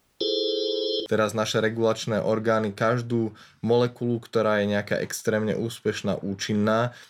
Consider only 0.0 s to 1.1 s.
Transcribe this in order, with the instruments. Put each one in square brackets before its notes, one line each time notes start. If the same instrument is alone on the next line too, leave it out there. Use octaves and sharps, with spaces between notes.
[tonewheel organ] E4 F4 G#4 A4 C5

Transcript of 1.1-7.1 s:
teraz naše regulačné orgány každú molekulu, ktorá je nejaká extrémne úspešná, účinná,